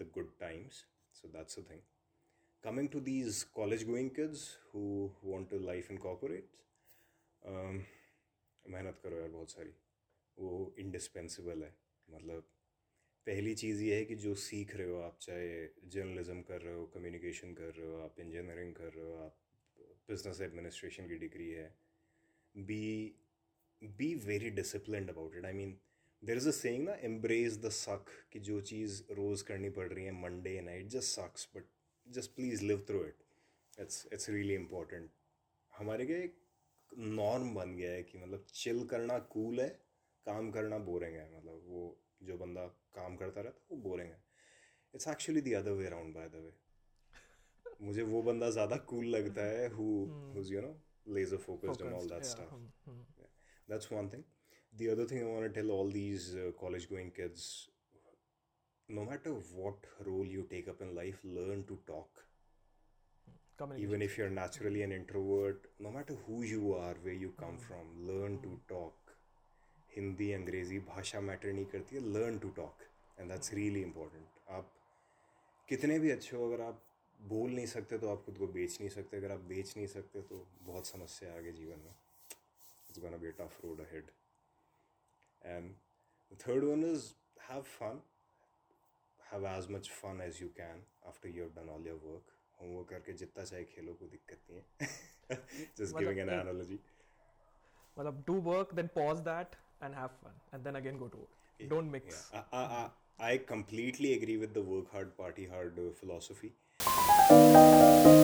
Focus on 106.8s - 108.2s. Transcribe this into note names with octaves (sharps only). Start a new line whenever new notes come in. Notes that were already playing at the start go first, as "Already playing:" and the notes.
C6
B5
G#5
G5
D#3 B3 D5 F5
D#5 G5
G5
D5 F5
D#3 C5 D#5